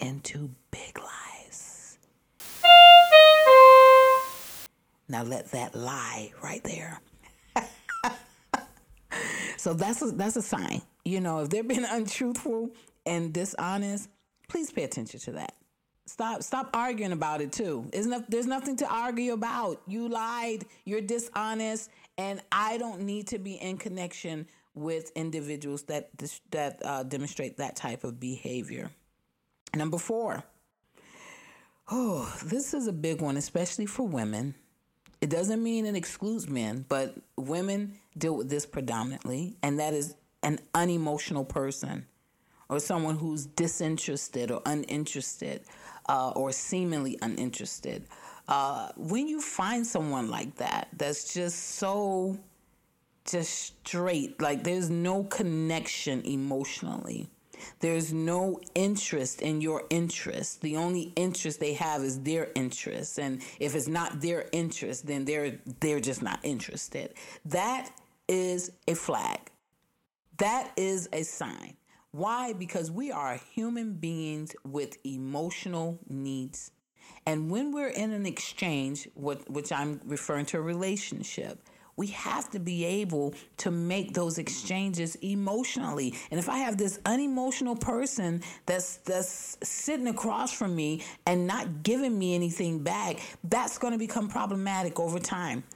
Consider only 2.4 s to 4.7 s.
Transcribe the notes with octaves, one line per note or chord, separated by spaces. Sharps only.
F5
D#5
C5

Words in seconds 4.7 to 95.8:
Now let that lie right there. so that's a, that's a sign. You know, if they're being untruthful and dishonest, please pay attention to that. Stop stop arguing about it too. Isn't there's nothing to argue about. You lied, you're dishonest, and I don't need to be in connection with individuals that that uh, demonstrate that type of behavior. Number four. Oh, this is a big one, especially for women. It doesn't mean it excludes men, but women deal with this predominantly, and that is an unemotional person or someone who's disinterested or uninterested uh, or seemingly uninterested. Uh, when you find someone like that, that's just so just straight. Like there's no connection emotionally. There's no interest in your interest. The only interest they have is their interest. And if it's not their interest, then they're they're just not interested. That is a flag. That is a sign. Why? Because we are human beings with emotional needs. And when we're in an exchange, which I'm referring to a relationship, we have to be able to make those exchanges emotionally. And if I have this unemotional person that's that's sitting across from me and not giving me anything back, that's going to become problematic over time.